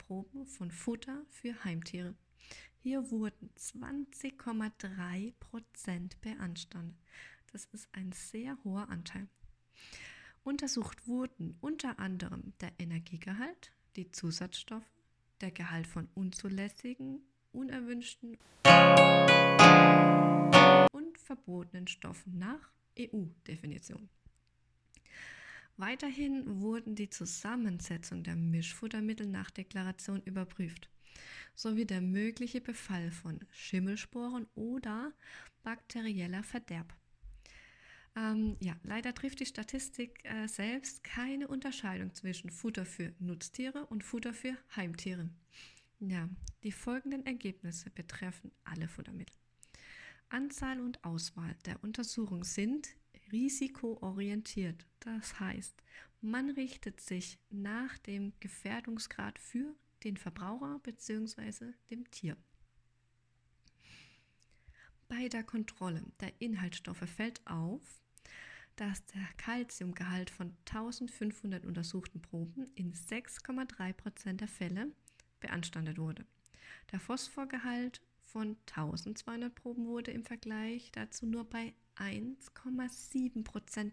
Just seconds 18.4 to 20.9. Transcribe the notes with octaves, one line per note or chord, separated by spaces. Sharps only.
C#3 F3 G#3 C#5
C#5
B4
D3 F3 G#3 G#4
C#3 F#3 B3 D4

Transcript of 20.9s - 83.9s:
und verbotenen Stoffen nach EU-Definition. Weiterhin wurden die Zusammensetzung der Mischfuttermittel nach Deklaration überprüft, sowie der mögliche Befall von Schimmelsporen oder bakterieller Verderb. Ähm, ja, leider trifft die Statistik äh, selbst keine Unterscheidung zwischen Futter für Nutztiere und Futter für Heimtiere. Ja, die folgenden Ergebnisse betreffen alle Futtermittel. Anzahl und Auswahl der Untersuchung sind risikoorientiert. Das heißt, man richtet sich nach dem Gefährdungsgrad für den Verbraucher bzw. dem Tier. Bei der Kontrolle der Inhaltsstoffe fällt auf, dass der Kalziumgehalt von 1500 untersuchten Proben in 6,3% der Fälle beanstandet wurde. Der Phosphorgehalt von 1200 Proben wurde im Vergleich dazu nur bei 1,7%